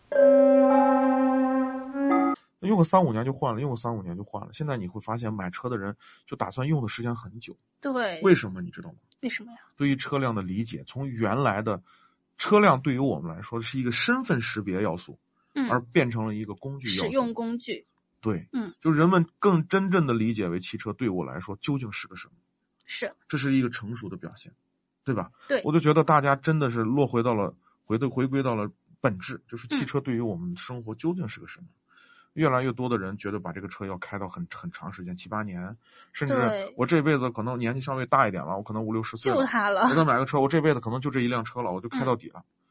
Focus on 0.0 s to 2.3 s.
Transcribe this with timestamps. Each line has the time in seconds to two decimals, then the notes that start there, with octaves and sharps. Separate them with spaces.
0.12 C4 C#5 D5
0.70 G#5 E6
1.87 C#4
2.09 E4 F#5 D#6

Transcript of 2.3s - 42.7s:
用个三五年就换了，用个三五年就换了。现在你会发现买车的人就打算用的时间很久。对。为什么你知道吗？为什么呀？对于车辆的理解，从原来的车辆对于我们来说是一个身份识别要素，嗯，而变成了一个工具要素。使用工具。对，嗯，就人们更真正的理解为汽车对我来说究竟是个什么？是。这是一个成熟的表现。对吧？对，我就觉得大家真的是落回到了回的回归到了本质，就是嗯汽车对于我们生活究竟是个什么？嗯、越来越多的人觉得把这个车要开到很很长时间，七八年，甚至我这辈子可能年纪稍微大一点了，我可能五六十岁了，就他了，我再买个车，我这辈子可能就这一辆车了，我就开到底了，嗯、